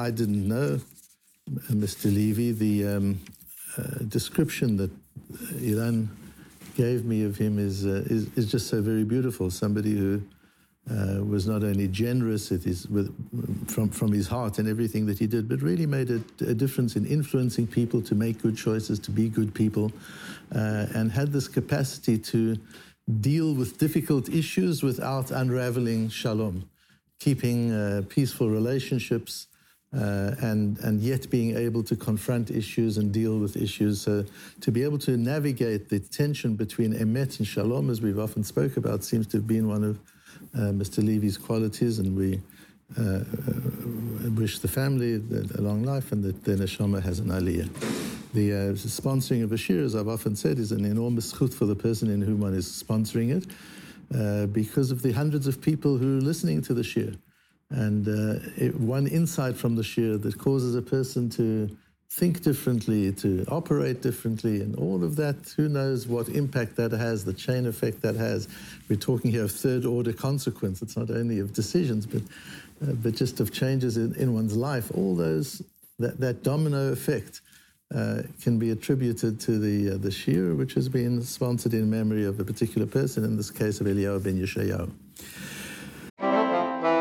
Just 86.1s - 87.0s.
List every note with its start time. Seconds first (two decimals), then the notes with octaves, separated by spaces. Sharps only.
86.20 G3 C4 E4
86.30 G3
86.36 A3
86.51 F3
86.82 E3